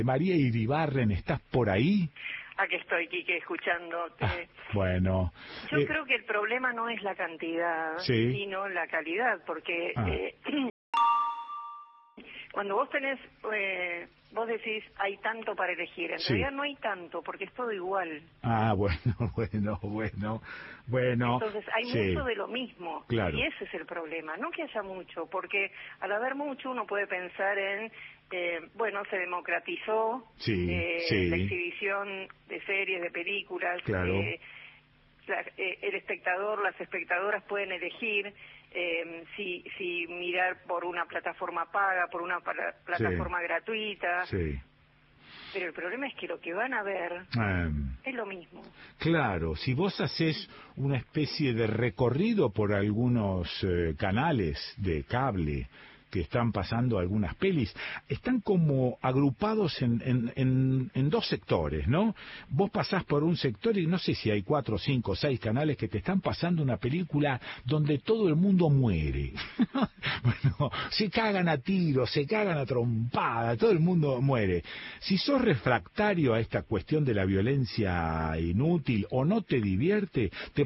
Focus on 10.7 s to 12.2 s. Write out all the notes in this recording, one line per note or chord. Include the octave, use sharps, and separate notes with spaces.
A#5 D6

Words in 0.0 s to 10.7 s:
María Iribarren, ¿estás por ahí? Aquí estoy, Quique, escuchándote. Ah, bueno. Yo eh, creo que el problema no es la cantidad, sino la calidad, porque ah. eh,